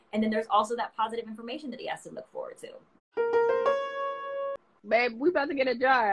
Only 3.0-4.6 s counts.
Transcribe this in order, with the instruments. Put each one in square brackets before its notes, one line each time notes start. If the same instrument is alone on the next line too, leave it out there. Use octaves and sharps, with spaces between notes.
[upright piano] A#4
A#4
C5
C#5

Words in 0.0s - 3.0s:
And then there's also that positive information that he has to look forward to.